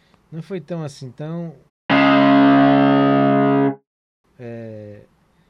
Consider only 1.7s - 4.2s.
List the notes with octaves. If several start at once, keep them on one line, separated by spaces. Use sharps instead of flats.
C#3 G#3